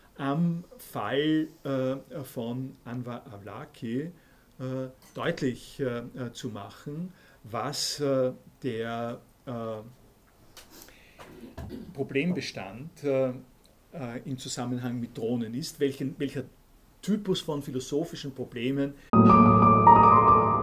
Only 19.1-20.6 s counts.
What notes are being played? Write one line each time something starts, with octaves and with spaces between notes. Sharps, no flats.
A2 F#3 A#3 D#6
D6
D#6
D6
A#5
D#6
D6
C6
D6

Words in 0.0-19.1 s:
am Fall von Anwar Avlaki deutlich zu machen, was der Problembestand äh, äh, im Zusammenhang mit Drohnen ist, welchen, welcher Typus von philosophischen Problemen